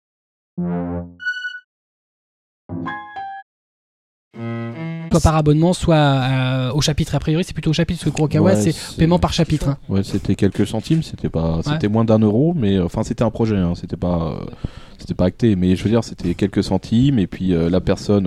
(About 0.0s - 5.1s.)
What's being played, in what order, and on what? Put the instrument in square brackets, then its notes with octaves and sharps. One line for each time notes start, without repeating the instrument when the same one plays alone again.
[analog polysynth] F2
F#6
[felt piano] A1 F2
G#5 C6 G#6
G5
[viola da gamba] A#2
E3